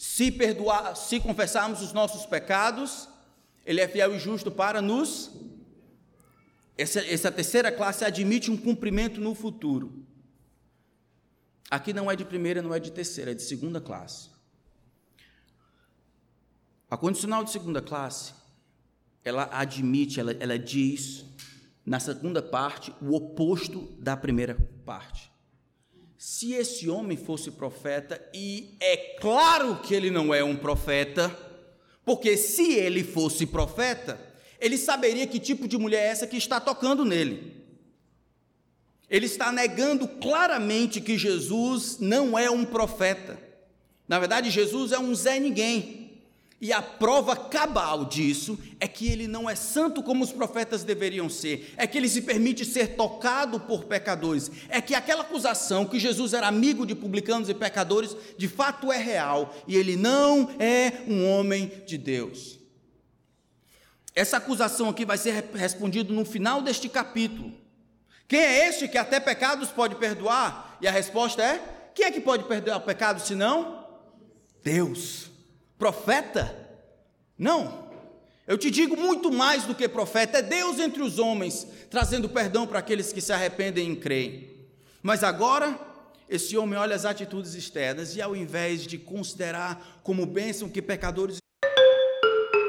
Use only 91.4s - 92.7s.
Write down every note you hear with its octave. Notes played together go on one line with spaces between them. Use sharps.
C#5
C5
A4
G#4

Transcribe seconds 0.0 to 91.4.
Se perdoar, se confessarmos os nossos pecados, ele é fiel e justo para nos essa, essa terceira classe admite um cumprimento no futuro. Aqui não é de primeira, não é de terceira, é de segunda classe. A condicional de segunda classe, ela admite, ela, ela diz, na segunda parte, o oposto da primeira parte. Se esse homem fosse profeta, e é claro que ele não é um profeta, porque se ele fosse profeta, ele saberia que tipo de mulher é essa que está tocando nele. Ele está negando claramente que Jesus não é um profeta. Na verdade, Jesus é um Zé Ninguém. E a prova cabal disso é que ele não é santo como os profetas deveriam ser, é que ele se permite ser tocado por pecadores, é que aquela acusação que Jesus era amigo de publicanos e pecadores de fato é real e ele não é um homem de Deus. Essa acusação aqui vai ser respondida no final deste capítulo. Quem é este que até pecados pode perdoar? E a resposta é: quem é que pode perdoar o pecado senão? Deus. Profeta? Não. Eu te digo muito mais do que profeta, é Deus entre os homens, trazendo perdão para aqueles que se arrependem e creem. Mas agora, esse homem olha as atitudes externas e, ao invés de considerar como bênção que pecadores